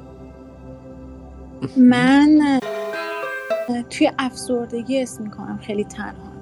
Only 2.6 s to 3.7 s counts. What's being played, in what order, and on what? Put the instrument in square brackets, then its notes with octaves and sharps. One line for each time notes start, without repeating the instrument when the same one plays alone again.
[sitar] G3 [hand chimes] G#4 E5
[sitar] G#3 E4 G#4 [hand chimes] G6
[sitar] C5 [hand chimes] D6
[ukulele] E5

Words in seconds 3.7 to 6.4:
توی افسردگی اسم می‌کنم خیلی تنها.